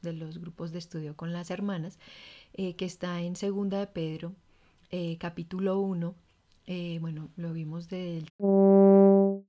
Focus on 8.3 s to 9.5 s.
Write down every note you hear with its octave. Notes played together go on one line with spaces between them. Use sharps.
G3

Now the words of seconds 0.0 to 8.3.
de los, grupos de estudio con las hermanas, eh, que está en Segunda de Pedro, capítulo 1, eh, bueno, lo vimos del